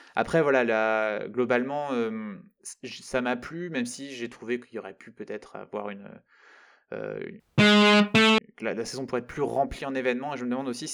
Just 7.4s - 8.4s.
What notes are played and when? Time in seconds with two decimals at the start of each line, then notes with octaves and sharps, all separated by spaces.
7.59 G#3
8.15 A3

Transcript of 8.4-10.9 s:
la, la, saison pourrait être plus remplie en événements, et je me demande aussi si